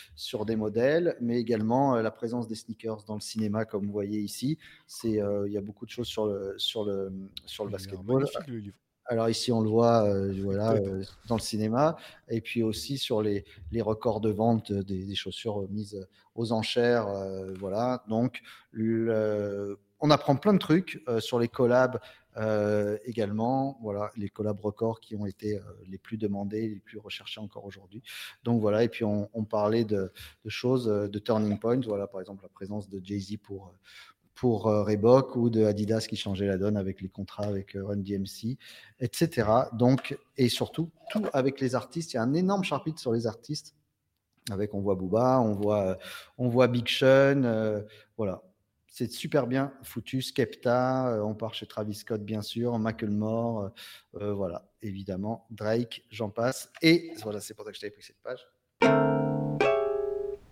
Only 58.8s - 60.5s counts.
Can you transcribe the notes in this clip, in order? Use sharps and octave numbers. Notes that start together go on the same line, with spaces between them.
D3 A3 C4 A#4
G4 G#4 C#5 E5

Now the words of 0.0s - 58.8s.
sur des modèles, mais également euh, la présence des sneakers dans le cinéma, comme vous voyez ici. C'est, euh, il y a beaucoup de choses sur le, sur le, sur le basketball. Le livre. Alors ici, on le voit voilà, dans le cinéma, et puis aussi sur les, les records de vente des, des chaussures mises aux enchères. voilà, donc le, on apprend plein de trucs sur les collabs également. Voilà, les collabs records qui ont été les plus demandés, les plus recherchés encore aujourd'hui. Donc voilà, et puis on, parlait de, de, choses, de turning points. Voilà, par exemple la présence de Jay Z pour pour euh, Reebok ou de Adidas qui changeait la donne avec les contrats avec euh, Run DMC, etc. Donc, et surtout, tout avec les artistes. Il y a un énorme chapitre sur les artistes. Avec, on voit Booba, on voit, euh, on voit Big Sean, voilà. C'est super bien foutu. Skepta, on part chez Travis Scott, bien sûr, Macklemore, voilà, évidemment, Drake, j'en passe. Et voilà, c'est pour ça que je t'avais pris cette page.